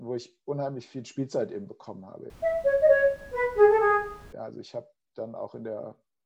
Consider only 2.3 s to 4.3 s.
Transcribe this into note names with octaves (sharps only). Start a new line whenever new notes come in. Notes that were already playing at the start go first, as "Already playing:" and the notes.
E5
C#5
D#5
C#5
B4
G#4
A4
G#4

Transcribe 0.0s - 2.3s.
wo ich unheimlich viel Spielzeit eben bekommen habe.